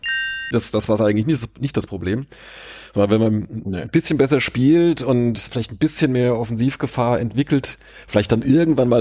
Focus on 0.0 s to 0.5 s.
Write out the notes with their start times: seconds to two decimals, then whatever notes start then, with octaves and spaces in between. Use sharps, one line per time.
0.03 G6 A#6 F7